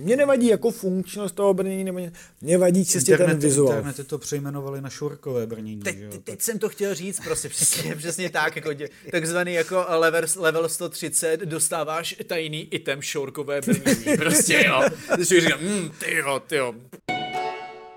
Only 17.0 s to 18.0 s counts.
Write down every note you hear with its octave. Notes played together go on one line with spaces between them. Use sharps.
F#5
F#4 A4 C#5 E5